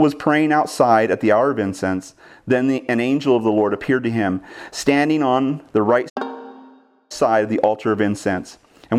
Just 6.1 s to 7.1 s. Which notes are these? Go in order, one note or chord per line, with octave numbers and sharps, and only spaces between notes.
C4 A#4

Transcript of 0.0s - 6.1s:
was praying outside at the hour of incense, then the, an angel of the Lord appeared to him, standing on the right